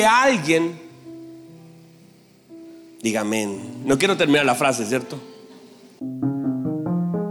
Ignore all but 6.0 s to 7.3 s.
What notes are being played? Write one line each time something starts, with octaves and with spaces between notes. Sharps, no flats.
C3
C#3
C3
D#3
F3
G#3